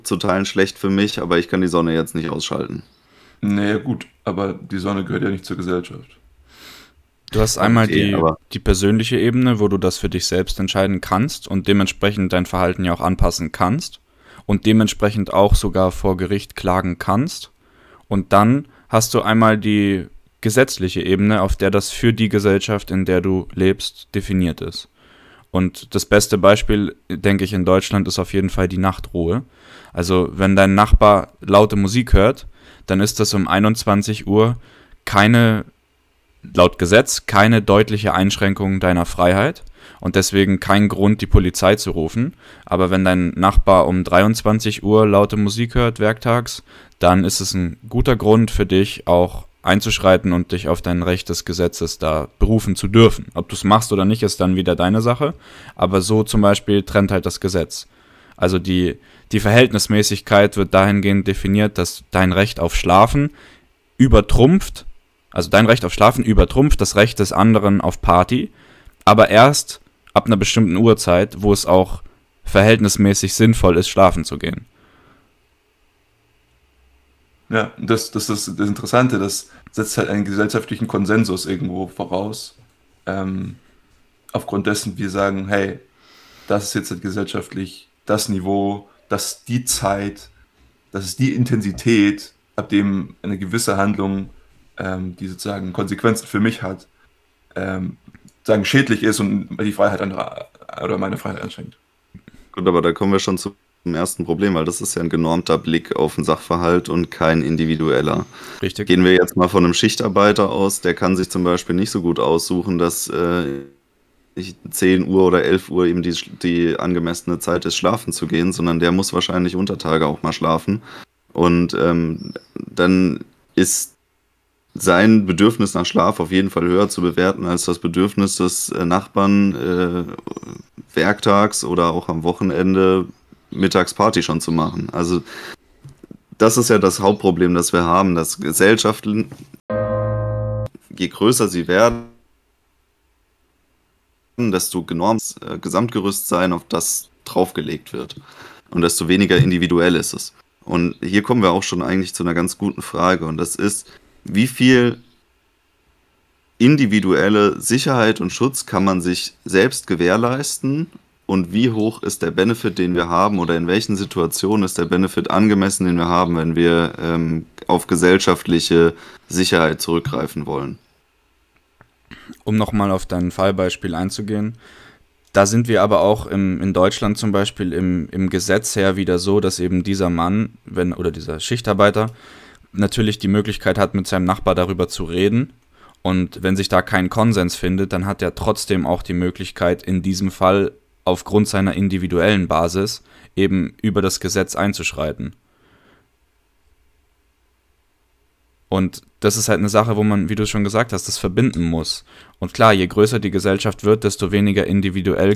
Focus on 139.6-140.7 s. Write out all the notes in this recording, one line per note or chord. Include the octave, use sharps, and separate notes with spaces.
A#1 A2 A3 C5 D#5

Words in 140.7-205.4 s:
je größer sie werden, desto genormt äh, Gesamtgerüst sein, auf das draufgelegt wird. Und desto weniger individuell ist es. Und hier kommen wir auch schon eigentlich zu einer ganz guten Frage. Und das ist, wie viel individuelle Sicherheit und Schutz kann man sich selbst gewährleisten und wie hoch ist der Benefit, den wir haben oder in welchen Situationen ist der Benefit angemessen, den wir haben, wenn wir ähm, auf gesellschaftliche Sicherheit zurückgreifen wollen. Um nochmal auf dein Fallbeispiel einzugehen, da sind wir aber auch im, in Deutschland zum Beispiel im, im Gesetz her wieder so, dass eben dieser Mann, wenn, oder dieser Schichtarbeiter, natürlich die Möglichkeit hat, mit seinem Nachbar darüber zu reden. Und wenn sich da kein Konsens findet, dann hat er trotzdem auch die Möglichkeit, in diesem Fall aufgrund seiner individuellen Basis eben über das Gesetz einzuschreiten. Und das ist halt eine Sache, wo man, wie du schon gesagt hast, das verbinden muss. Und klar, je größer die Gesellschaft wird, desto weniger individuell